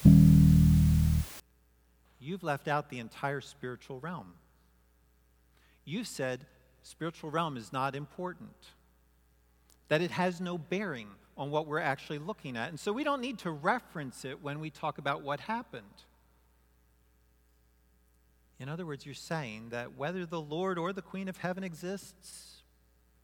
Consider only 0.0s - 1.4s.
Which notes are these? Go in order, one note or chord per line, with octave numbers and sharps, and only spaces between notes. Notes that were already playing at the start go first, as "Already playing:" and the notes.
D#1 D#3 G3 C#4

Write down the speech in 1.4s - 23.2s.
You've left out the entire spiritual realm. You've said spiritual realm is not important, that it has no bearing on what we're actually looking at. And so we don't need to reference it when we talk about what happened. In other words, you're saying that whether the Lord or the Queen of Heaven exists,